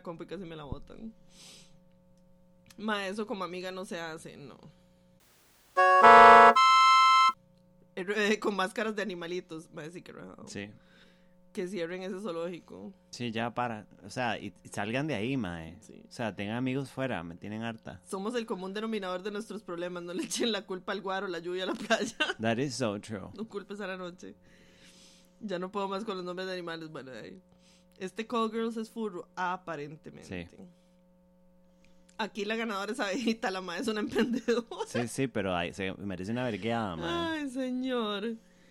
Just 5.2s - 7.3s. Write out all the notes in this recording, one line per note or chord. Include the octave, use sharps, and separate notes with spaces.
F#4 C#5
A#3 A4 B4 C#5
C6 E6